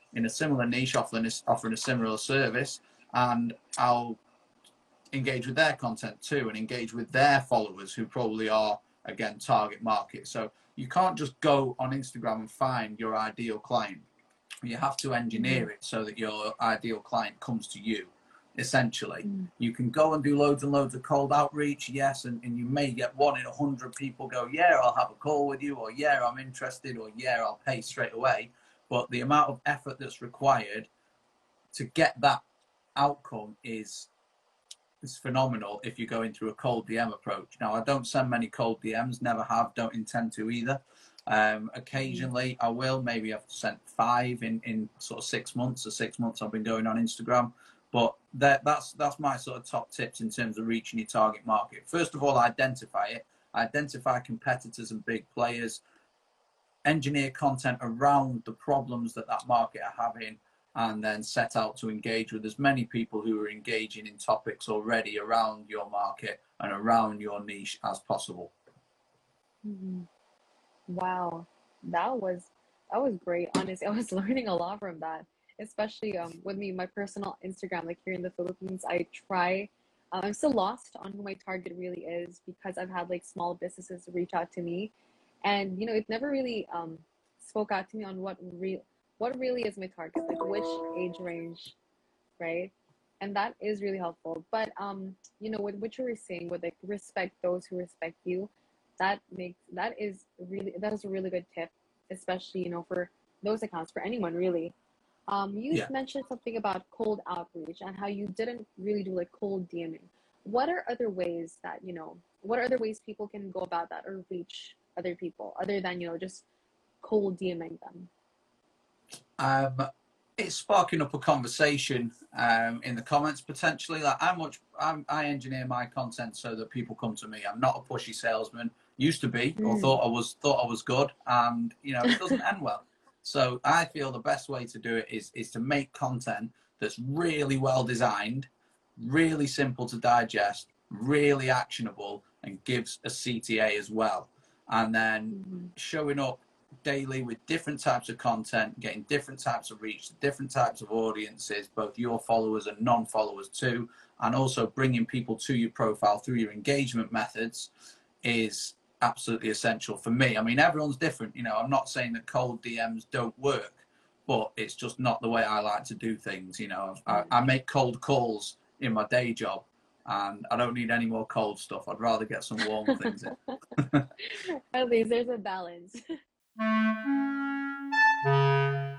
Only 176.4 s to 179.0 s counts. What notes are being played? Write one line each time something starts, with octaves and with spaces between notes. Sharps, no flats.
A3
C#4
A5
C#3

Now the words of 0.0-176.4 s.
in a similar niche, offering offering a similar service, and I'll engage with their content too and engage with their followers who probably are again target market. So you can't just go on Instagram and find your ideal client. You have to engineer it so that your ideal client comes to you. Essentially, Mm. you can go and do loads and loads of cold outreach, yes, and, and you may get one in a hundred people go, Yeah, I'll have a call with you, or Yeah, I'm interested, or Yeah, I'll pay straight away. But the amount of effort that's required to get that outcome is is phenomenal if you're going through a cold DM approach. Now, I don't send many cold DMs, never have, don't intend to either. Um, occasionally, I will. Maybe I've sent five in, in sort of six months. or six months I've been going on Instagram, but that, that's that's my sort of top tips in terms of reaching your target market. First of all, identify it. Identify competitors and big players. Engineer content around the problems that that market are having, and then set out to engage with as many people who are engaging in topics already around your market and around your niche as possible. Mhm. Wow, that was that was great. Honestly, I was learning a lot from that, especially um with me, my personal Instagram. Like here in the Philippines, I try. Uh, I'm still lost on who my target really is because I've had like small businesses reach out to me, and you know it never really um spoke out to me on what real what really is my target, like which age range, right? And that is really helpful. But um, you know, with what you were saying, with like respect those who respect you that makes that is really that is a really good tip especially you know for those accounts for anyone really um you Yeah. mentioned something about cold outreach and how you didn't really do like cold dming what are other ways that you know what are other ways people can go about that or reach other people other than you know just cold dming them Um, it's sparking up a conversation um, in the comments potentially. Like I'm much, I'm, I engineer my content so that people come to me. I'm not a pushy salesman. Used to be, or Mm. thought I was, thought I was good, and you know it doesn't end well. So I feel the best way to do it is is to make content that's really well designed, really simple to digest, really actionable, and gives a CTA as well. And then Mhm. showing up daily with different types of content, getting different types of reach different types of audiences, both your followers and non followers too, and also bringing people to your profile through your engagement methods is absolutely essential for me. I mean, everyone's different. You know, I'm not saying that cold DMs don't work, but it's just not the way I like to do things. You know, I, I make cold calls in my day job. And I don't need any more cold stuff. I'd rather get some warm things in. at least there's a balance